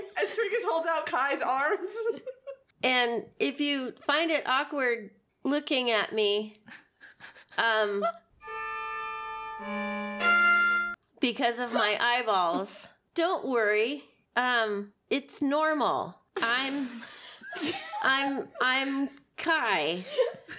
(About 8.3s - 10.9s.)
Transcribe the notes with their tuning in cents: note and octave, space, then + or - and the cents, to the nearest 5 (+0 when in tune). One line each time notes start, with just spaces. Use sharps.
A4 +5 D6 +40
G#3 +0 D5 +0
F4 +0 F5 -5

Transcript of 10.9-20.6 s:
because of my eyeballs, don't worry. Um, it's normal. I'm, I'm, I'm Kai.